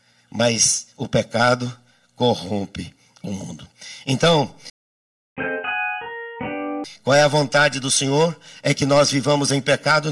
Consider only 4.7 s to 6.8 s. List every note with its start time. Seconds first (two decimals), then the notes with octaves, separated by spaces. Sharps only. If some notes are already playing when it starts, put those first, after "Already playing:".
5.38 C4 G#4 A4 D#5 G6
5.64 F#5 G#5 D#6
6.01 A#4
6.41 B3 D4 G4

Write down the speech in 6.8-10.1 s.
qual é a vontade do Senhor? É que nós vivamos em pecado?